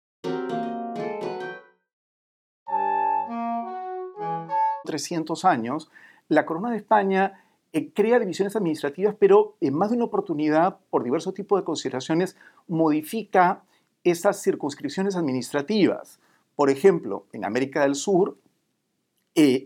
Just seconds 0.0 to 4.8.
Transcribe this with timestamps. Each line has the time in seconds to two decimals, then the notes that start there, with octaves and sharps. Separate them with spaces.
0.24 F#3 C4 G4 A#4
0.49 A#3
0.63 D#5
0.96 G#3 A4
1.21 F#3 B4
1.40 G5
2.68 G2 G3 C#5 G#5 A5
3.27 A#3
3.63 F#4
4.16 E3 G#3 G#4
4.47 C#5 A5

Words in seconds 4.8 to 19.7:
300 años, la Corona de España crea divisiones administrativas, pero en más de una oportunidad, por diversos tipos de consideraciones, modifica esas circunscripciones administrativas. Por ejemplo, en América del Sur eh,